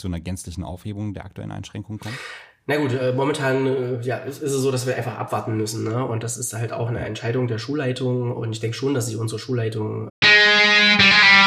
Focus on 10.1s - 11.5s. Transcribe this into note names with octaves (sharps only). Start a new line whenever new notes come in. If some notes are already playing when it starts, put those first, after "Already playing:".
G#3
G3
G#3
G3